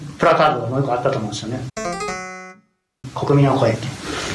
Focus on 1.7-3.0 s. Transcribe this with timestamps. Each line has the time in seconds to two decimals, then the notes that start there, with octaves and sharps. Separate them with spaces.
1.77 A3
1.85 F3
1.93 G4
2.00 G#4
2.08 F#3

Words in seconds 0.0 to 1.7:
プラカードがもう一個あったと思うんですよね。